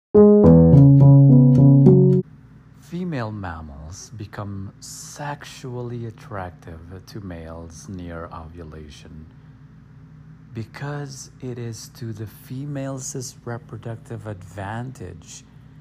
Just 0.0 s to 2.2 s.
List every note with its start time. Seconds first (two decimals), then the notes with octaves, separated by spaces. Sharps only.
0.14 G#3
0.44 E2
0.72 C#3
1.00 C#3
1.29 B3
1.58 C#3
1.86 F#3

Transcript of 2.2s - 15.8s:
Female mammals become sexually attractive to males near ovulation because it is to the female's reproductive advantage